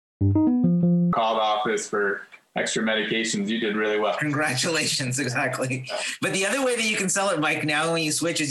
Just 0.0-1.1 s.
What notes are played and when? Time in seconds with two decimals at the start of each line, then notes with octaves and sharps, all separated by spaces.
0.21 G2
0.35 D#4
0.47 B3
0.64 F3
0.83 F3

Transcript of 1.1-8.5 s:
call the office for extra medications, you did really well. Congratulations, exactly. But the other way that you can sell it, Mike, now when you switch is